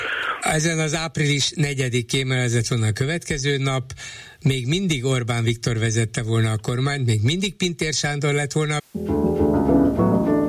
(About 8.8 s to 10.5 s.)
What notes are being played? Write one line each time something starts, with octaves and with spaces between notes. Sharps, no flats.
E1
D2 D3
E1
D2 D3 A3 D4
C#2
C#3 E3 B3 D4
A1
A2 F#3 B3 F#4
A1
D3 A3 D4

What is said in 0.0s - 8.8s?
Ezen az április 4-én melezett volna a következő nap, még mindig Orbán Viktor vezette volna a kormányt, még mindig Pintér Sándor lett volna a